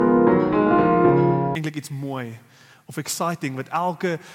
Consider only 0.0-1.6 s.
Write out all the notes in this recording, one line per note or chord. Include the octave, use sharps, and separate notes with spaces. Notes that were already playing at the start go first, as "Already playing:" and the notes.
Already playing: D#3 F3 G#3 B3 F4 A#4
D#3 F#3
G#3
A#3 F4
F3
C#3 F3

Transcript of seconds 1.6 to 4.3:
eintlik iets mooi of exciting wat elke